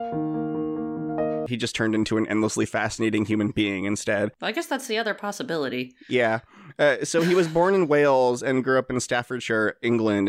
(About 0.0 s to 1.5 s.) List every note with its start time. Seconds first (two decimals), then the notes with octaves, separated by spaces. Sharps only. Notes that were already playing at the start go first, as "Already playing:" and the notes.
Already playing: A#3 F5
0.12 D#3
0.34 A#3
0.54 D#3
0.76 A#3
0.96 D#3
1.09 F5
1.18 A#3 D#5